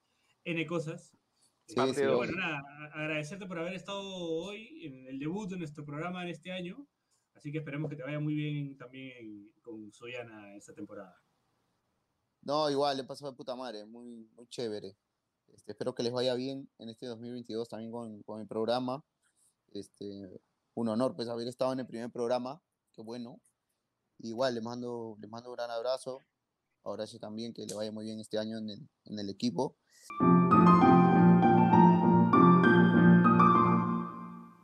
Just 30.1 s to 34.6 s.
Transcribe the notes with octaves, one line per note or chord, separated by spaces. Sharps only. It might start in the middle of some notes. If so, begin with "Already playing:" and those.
Already playing: D6
C3 F3
A2 F3 D#6
C6
C3 F3 G5
A#2 F3
A#2 F3 G5
A5
A2 F3 A#5
A#2 F3
C3 F3 D6
A#2 F3 G6
A#2 F3
A#2 F3 D#6
D6
A#2 F3 C6